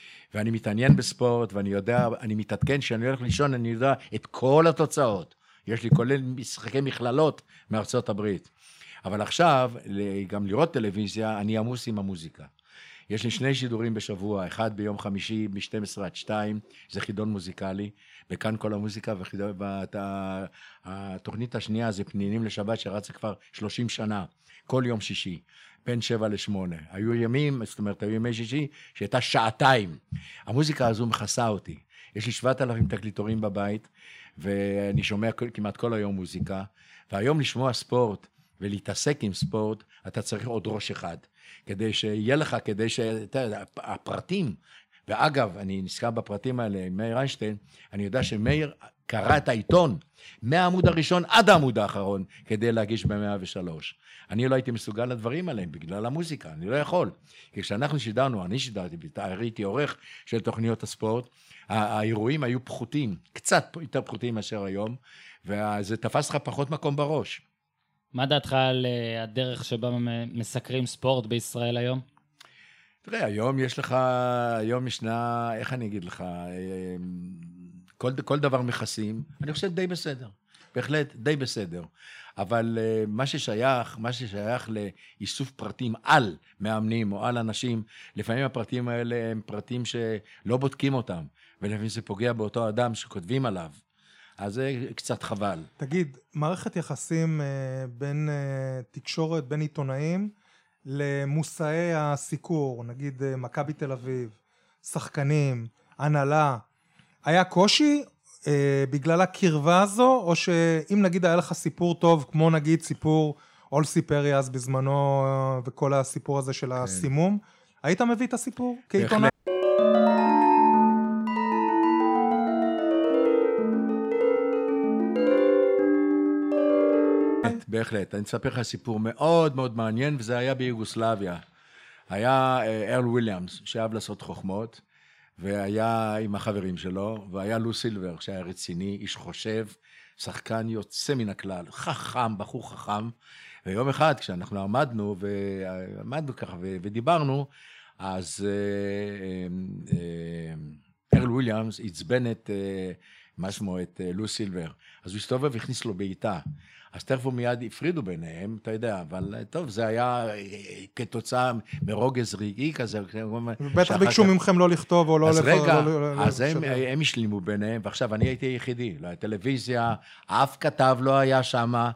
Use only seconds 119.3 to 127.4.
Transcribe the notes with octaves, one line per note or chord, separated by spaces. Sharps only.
F#4 C#5
F#4 D5
A3 D#5
A3 F5
A#5
F#4
A5
D4 A#5
F#4 A5
A3
A3
A3
A3
A3
B5
A4 A#5
E4 A5
E4
A#3 B5
A4 G5
A#3 F#5
A#3 F5
E4 E5
A4 E5
E4 D#5
C#5
E4
A#4
C#4 B4
A4 A#4
F4
A3
C#4
A4
A4
A#4
C#4 B4
C#4
A4
C#4
A3
F4
D4 B4
G4 C5
B4
G4
G4
D4
G4
D4
D4
G4
D5
D4 C#5
B4
G4
A#4
D4 A4
G4
D#4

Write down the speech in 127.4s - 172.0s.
בהחלט, בהחלט. אני אספר לך סיפור מאוד מאוד מעניין, וזה היה ביוגוסלביה. היה אה, ארל וויליאמס, שאהב לעשות חוכמות, והיה עם החברים שלו, והיה לו סילבר, שהיה רציני, איש חושב, שחקן יוצא מן הכלל, חכם, בחור חכם. ויום אחד, כשאנחנו עמדנו, ועמדנו ככה ודיברנו, אז אה, אה, ארל וויליאמס עצבן את, מה שמו, את לו סילבר. אז הוא הסתובב והכניס לו בעיטה. אז תכף הוא מיד הפרידו ביניהם, אתה יודע, אבל אה, טוב, זה היה אה, כתוצאה מרוגז רגעי כזה. בטח ביקשו כך- מכם לא לכתוב או לא... אז לפ- רגע, לא- לא- אז הם, השלימו ביניהם, ועכשיו אני הייתי היחידי, לא היה טלוויזיה, אף כתב לא היה שם,